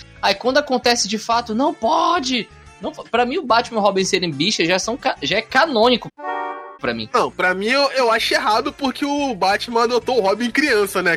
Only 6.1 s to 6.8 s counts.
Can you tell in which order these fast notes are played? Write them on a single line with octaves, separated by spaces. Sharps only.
D4 F#4 A#4 G4